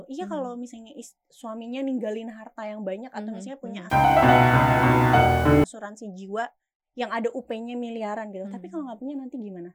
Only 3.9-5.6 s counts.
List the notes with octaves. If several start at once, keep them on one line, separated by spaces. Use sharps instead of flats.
C#2 G5
F#5
E5
B2
F#5
C#2
B2
E1 F#5
D3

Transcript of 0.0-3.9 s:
Mhm, Iya mhm. kalau misalnya is- suaminya ninggalin harta yang banyak atau Mhm, misalnya punya mhm.